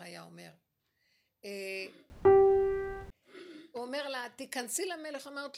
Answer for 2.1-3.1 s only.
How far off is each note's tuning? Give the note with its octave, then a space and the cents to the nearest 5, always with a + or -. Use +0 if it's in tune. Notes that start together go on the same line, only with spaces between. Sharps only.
G4 -10